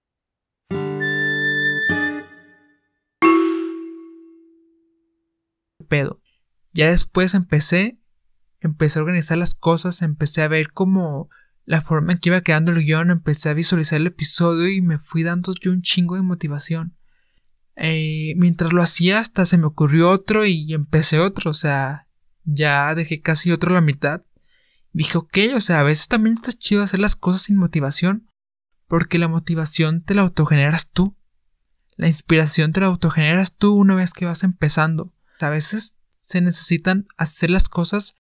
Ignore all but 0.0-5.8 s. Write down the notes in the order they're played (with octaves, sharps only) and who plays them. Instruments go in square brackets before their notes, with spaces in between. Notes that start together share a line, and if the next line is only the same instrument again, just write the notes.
[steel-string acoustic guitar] D3 G3
[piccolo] A6
[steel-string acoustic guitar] D4 G#4 D#5
[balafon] E4 F#4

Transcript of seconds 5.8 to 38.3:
pedo. Ya después empecé, empecé a organizar las cosas, empecé a ver cómo la forma en que iba quedando el guion, empecé a visualizar el episodio y me fui dando yo un chingo de motivación. Eh, mientras lo hacía hasta se me ocurrió otro y empecé otro, o sea, ya dejé casi otro la mitad. Dije, ok, o sea, a veces también está chido hacer las cosas sin motivación, porque la motivación te la autogeneras tú. La inspiración te la autogeneras tú una vez que vas empezando. A veces se necesitan hacer las cosas